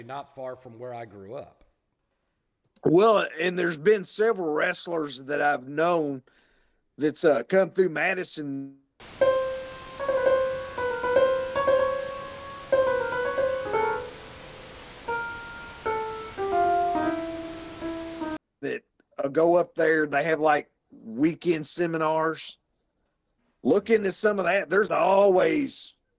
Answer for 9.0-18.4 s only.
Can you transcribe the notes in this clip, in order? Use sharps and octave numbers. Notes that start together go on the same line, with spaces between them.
C5
C#5
C5
B4
C5
B4
A#4
B4
C5
C#5
C5
C#5
C5
B4
A#4
B4
C#5
C5
G#4
A4
A#4
B4
A#4
A4
G4
F4
F4
D#4
E4
E4
D#4